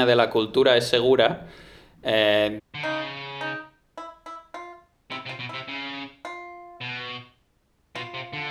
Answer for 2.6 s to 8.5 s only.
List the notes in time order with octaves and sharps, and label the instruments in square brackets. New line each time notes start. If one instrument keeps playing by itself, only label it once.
[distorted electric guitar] D3
[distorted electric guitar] C#3 [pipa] D#4
[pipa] D#4
E4
E4
F4
[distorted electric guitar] C3 [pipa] E4
[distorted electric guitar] C3
[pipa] F4
[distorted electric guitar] B2
[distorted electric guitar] C3 [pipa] E4
[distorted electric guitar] C#3
[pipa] F4
[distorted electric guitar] B2
[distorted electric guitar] B2 [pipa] F4
[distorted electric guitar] C3
D3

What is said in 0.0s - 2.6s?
de la cultura és segura, eh,